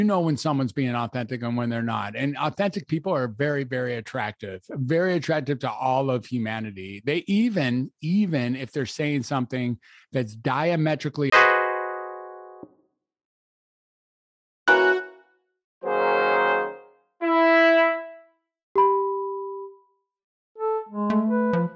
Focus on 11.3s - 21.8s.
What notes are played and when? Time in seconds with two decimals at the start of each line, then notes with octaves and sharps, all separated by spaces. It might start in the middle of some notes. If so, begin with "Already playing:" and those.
11.32 F#4 G#4 B4 C5 D#5
14.68 E3 A#3 C#4 F#4 F#6
15.85 D#3 F#3 A#3 C#4 G#4 C5
17.23 E4
18.76 G4 B5
20.58 A4
20.89 G#3
21.10 A3
21.28 B4
21.53 F3